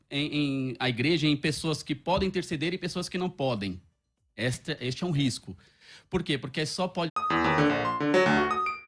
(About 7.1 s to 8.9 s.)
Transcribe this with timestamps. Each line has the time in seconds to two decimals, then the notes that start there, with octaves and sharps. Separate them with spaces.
7.16 D#6
7.30 E2
7.44 D#2
7.58 D3
7.69 A#1
7.85 C6
8.00 D3
8.14 F#3
8.26 D2
8.37 F#4
8.51 D#6
8.66 D7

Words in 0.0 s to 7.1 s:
em, em- a igreja em pessoas que podem interceder e pessoas que não podem. Este, este é um risco. Por quê? Porque só pode